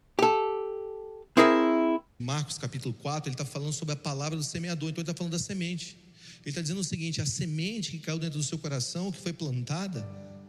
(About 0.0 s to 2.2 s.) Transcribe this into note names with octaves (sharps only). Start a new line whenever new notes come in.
G4 A4
C4 E4 G#4 A#4 C5 E5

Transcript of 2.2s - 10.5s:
Marcos capítulo 4, ele está falando sobre a palavra do semeador, então ele está falando da semente. Ele está dizendo o seguinte: a semente que caiu dentro do seu coração, que foi plantada,